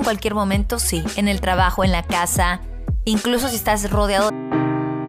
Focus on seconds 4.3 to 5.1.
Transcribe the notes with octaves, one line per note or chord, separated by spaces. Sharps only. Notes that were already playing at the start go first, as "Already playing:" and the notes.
Already playing: C3 D#3
C3 D#3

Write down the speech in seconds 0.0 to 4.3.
en cualquier momento? Sí, en el trabajo, en la casa, incluso si estás rodeado